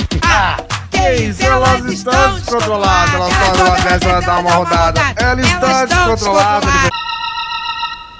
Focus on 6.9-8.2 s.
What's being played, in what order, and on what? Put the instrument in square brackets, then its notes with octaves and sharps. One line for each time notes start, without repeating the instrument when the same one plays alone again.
[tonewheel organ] A#5 E6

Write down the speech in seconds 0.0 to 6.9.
Ah! Gays, elas estão descontroladas! Elas fazem uma dessa, dá uma rodada. Ela está descontrolada,